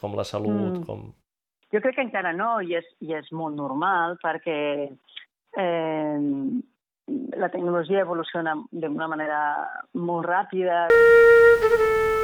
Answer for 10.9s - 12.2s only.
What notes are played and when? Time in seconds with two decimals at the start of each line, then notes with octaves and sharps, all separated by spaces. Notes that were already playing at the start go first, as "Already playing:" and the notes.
Already playing: A#4
11.62 A4
11.70 A#4
11.78 A4